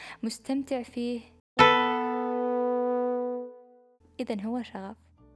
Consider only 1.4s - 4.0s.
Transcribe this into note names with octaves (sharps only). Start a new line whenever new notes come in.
B3 A4 B4